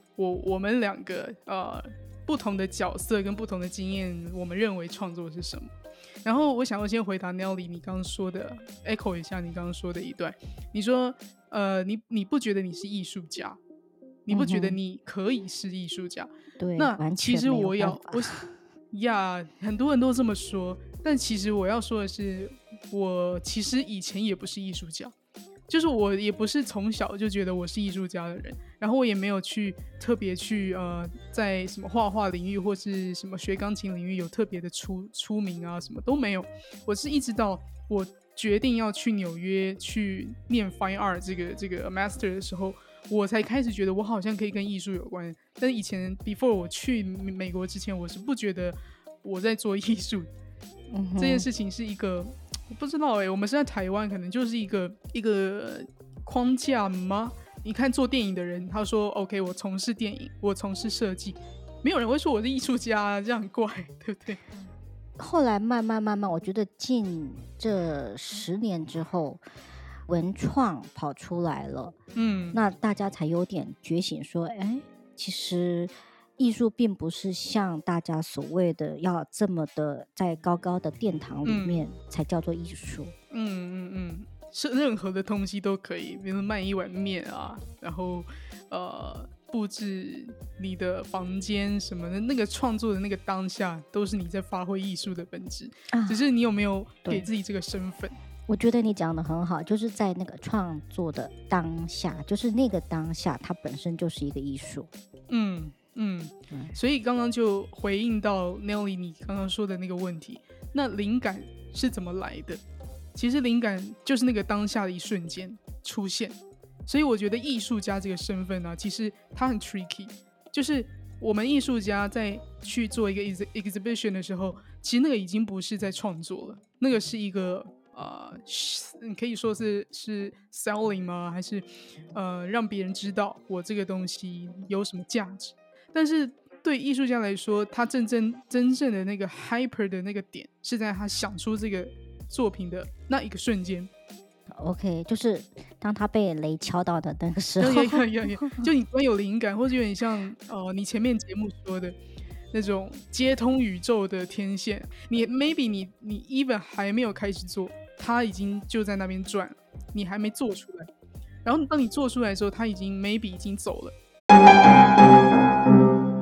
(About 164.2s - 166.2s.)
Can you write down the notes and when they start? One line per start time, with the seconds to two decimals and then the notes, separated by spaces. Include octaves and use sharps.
164.29 G3 G#5
164.47 G5
164.63 C2 G#5
164.97 C3 G3 G#5
165.31 C2
165.66 C3 G3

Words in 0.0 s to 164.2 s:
我我们两个呃不同的角色跟不同的经验，我们认为创作是什么？然后我想要先回答 Nelly 你刚刚说的，echo 一下你刚刚说的一段。你说呃你你不觉得你是艺术家？你不觉得你可以是艺术家？对，那其实我要我。呀很多人都这么说，但其实我要说的是，我其实以前也不是艺术家，就是我也不是从小就觉得我是艺术家的人，然后我也没有去特别去呃，在什么画画领域或是什么学钢琴领域有特别的出出名啊，什么都没有。我是一直到我 决定要去纽约去念 Fine Art 这个这个 Master 的时候。我才开始觉得我好像可以跟艺术有关，但是以前 before 我去美国之前，我是不觉得 我在做艺术。嗯、这件事情是一个我不知道哎、欸，我们是在台湾，可能就是一个一个框架吗？你看做电影的人，他说 OK，我从事电影，我从事设计，没有人会说我是艺术家，这样很怪，对不对？后来慢慢慢慢，我觉得近这十年之后。文创跑出来了，嗯，那大家才有点觉醒，说，哎，其实艺术并不是像大家所谓的要这么的在高高的殿堂里面才叫做艺术。嗯嗯嗯，是任何的东西都可以，比如卖一碗面啊，然后呃布置你的房间什么的，那个创作的那个当下都是你在发挥艺术的本质，啊，只是你有没有给自己这个身份。我觉得你讲的很好，就是在那个创作的当下，就是那个当下，它本身就是一个艺术。嗯嗯，嗯，所以刚刚就回应到 Nelly 你刚刚说的那个问题，那灵感是怎么来的？其实灵感就是那个当下的一瞬间出现。所以我觉得艺术家这个身份呢、啊，其实它很 tricky，就是 我们艺术家在去做一个 ex exhibition 的时候，其实那个已经不是在创作了，那个是一个 呃，你可以说是是 selling 吗？还是呃让别人知道我这个东西有什么价值？但是 对艺术家来说，他真正真正的那个 hyper 的那个点，是在他想出这个 作品的那一个瞬间。OK，就是 当他被雷敲到的那个时候，有有有， 就你突然有灵感，或者有点像呃，你前面节目说的那种接通宇宙的天线。你 maybe 你你 even 还没有开始做，他已经就在那边转，你还没做出来。然后当你做出来的时候，他已经 maybe 已经走了。